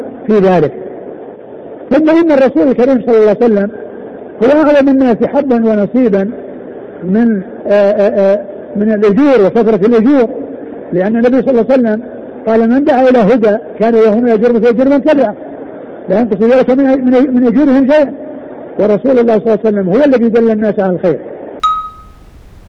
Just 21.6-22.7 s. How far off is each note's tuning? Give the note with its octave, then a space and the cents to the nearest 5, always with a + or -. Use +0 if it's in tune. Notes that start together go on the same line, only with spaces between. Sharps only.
D#6 +25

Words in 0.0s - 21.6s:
في ذلك. ثم إن الرسول الكريم صلى الله عليه وسلم هو أعظم الناس حظا ونصيبا من آه، من الأجور وكثره الأجور. لأن النبي صلى الله عليه وسلم قال من دعا إلى هدى كان له من أجر مثل أجر من تبعه لا ينقص ذلك من من أجورهم شيئا. ورسول الله صلى الله عليه وسلم هو الذي دل الناس على الخير.